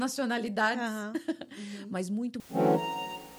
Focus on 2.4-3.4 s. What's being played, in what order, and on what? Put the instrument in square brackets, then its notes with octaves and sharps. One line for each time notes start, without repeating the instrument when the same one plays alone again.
[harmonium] D3 E3 F#3 A3 C4 C#4
A#5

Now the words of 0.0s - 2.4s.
nacionalidades, Aham. mas muito